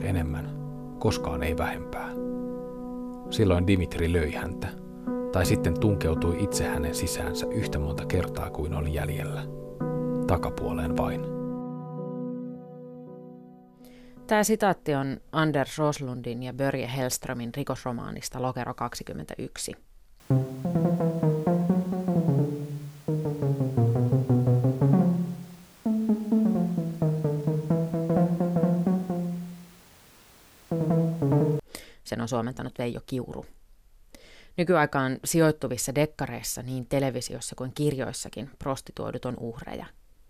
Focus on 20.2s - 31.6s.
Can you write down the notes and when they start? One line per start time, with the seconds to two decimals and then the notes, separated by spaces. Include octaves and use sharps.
20.30 C3
20.65 F3
20.75 E3
20.85 F3
21.00 E3
21.23 D#3
21.47 F3
21.70 F#3
21.92 F#3
22.08 F3
22.16 E3
22.28 C#3
22.39 D3
23.08 D#3
23.25 D3
23.42 C#3
23.60 C3
23.77 A#2
23.95 B2
24.12 C3
24.30 B2
24.47 B2
24.64 C3
24.81 C#3
24.93 F#3
24.99 F3
25.86 A3
26.09 G#3
26.32 A3
26.45 F#3
26.55 F3
26.78 E3
27.02 D#3
27.24 D3
27.47 D#3
27.70 E3
27.94 E3
28.10 E3
28.16 F3
28.40 F3
28.56 E3
28.63 F3
28.87 F#3
29.10 F3
30.71 E3
30.81 D#3
30.90 E3
31.22 C#3
31.32 D3
31.40 D#3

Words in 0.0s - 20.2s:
enemmän, koskaan ei vähempää. Silloin Dimitri löi häntä, tai sitten tunkeutui itse hänen sisäänsä yhtä monta kertaa kuin oli jäljellä. Takapuoleen vain. Tämä sitaatti on Anders Roslundin ja Börje Hellströmin rikosromaanista Lokero 21.